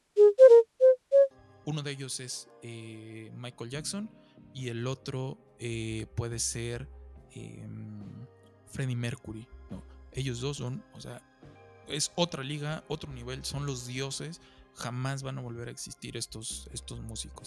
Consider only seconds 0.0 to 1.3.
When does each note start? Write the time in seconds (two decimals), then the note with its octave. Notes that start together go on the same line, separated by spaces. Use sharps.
0.17 G#4
0.39 C5
0.49 A#4
0.81 C5
1.12 C#5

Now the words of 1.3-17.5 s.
Uno de ellos es Michael Jackson y el otro puede ser em, Freddie Mercury. ¿no? Ellos dos son, o sea, es otra liga, otro nivel, son los dioses. Jamás van a volver a existir estos, estos músicos.